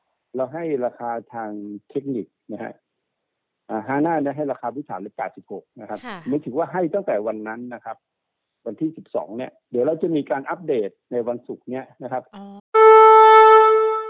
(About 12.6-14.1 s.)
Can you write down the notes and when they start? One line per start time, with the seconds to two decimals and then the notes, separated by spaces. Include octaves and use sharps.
12.75 A4